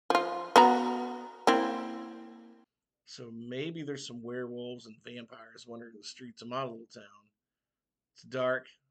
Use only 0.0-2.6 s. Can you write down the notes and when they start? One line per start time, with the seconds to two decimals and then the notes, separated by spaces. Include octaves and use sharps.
0.10 F3 F4
0.56 B3 F#4 A#5
1.47 A#3 C4 E4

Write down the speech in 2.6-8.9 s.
So maybe there's some werewolves and vampires wandering the streets of my little town. It's dark